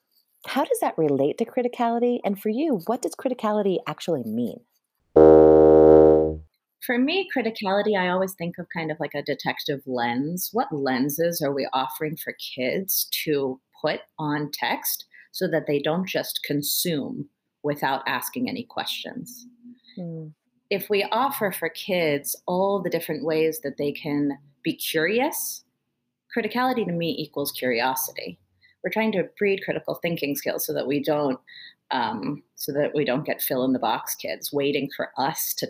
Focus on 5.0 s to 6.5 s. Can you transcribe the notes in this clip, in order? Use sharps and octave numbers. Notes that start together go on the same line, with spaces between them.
D#2